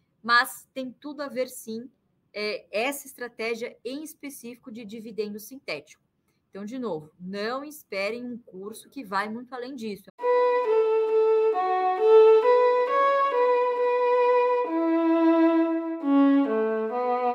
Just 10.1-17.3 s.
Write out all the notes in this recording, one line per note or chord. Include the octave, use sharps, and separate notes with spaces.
B4
A4
A4
F#4
A4
B4
C#5
B4
B4
E4
C#4
A3
B3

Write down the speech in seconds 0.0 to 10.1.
mas tem tudo a ver sim é, essa estratégia em específico de dividendo sintético. Então, de novo, não esperem um curso que vai muito além disso.